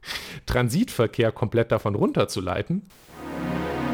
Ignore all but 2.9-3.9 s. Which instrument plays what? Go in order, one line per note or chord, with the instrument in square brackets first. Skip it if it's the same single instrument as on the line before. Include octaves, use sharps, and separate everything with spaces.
[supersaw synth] D#2 C#3 F3 B3 D#4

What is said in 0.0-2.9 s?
Transitverkehr komplett davon runterzuleiten.